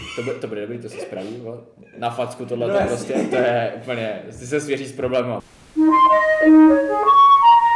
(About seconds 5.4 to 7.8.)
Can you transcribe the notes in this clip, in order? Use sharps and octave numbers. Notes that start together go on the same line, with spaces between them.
D#4
C6
D#5
D#4
C#5
G#4
C#6
A#5
A#5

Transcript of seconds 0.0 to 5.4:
to bude, to bude dobrý, to se spraví, vole. na facku tohle No to prostě, to je úplně, ty se svěří s problémem a